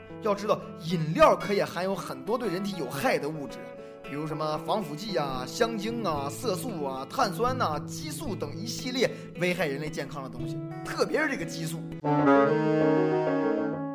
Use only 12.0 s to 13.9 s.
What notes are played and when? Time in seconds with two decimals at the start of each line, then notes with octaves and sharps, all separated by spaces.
12.04 D3 C#4
12.19 C#4
12.25 C#3
12.35 A3
12.45 D#3 A3
12.65 A3
12.81 C#4
12.97 F#4
13.11 F#4
13.27 C#4
13.42 A3
13.57 C#4
13.73 C#4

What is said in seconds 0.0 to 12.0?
要知道，饮料可以含有很多对人体有害的物质，比如什么防腐剂啊、香精啊、色素啊、碳酸呐、激素等一系列危害人类健康的东西，特别是这个激素。